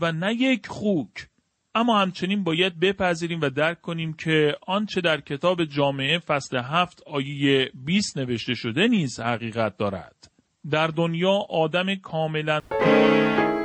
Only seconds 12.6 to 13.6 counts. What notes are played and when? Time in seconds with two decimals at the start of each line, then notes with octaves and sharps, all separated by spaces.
12.71 A4 C#5
12.81 D#3 A3 C#4 G#4 C5
13.38 E4 G#4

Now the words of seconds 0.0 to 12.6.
و نه یک خوک. اما همچنین باید بپذیریم و درک کنیم که آنچه در کتاب جامعه فصل هفت آیه 20 نوشته شده نیز حقیقت دارد. در دنیا آدم کاملا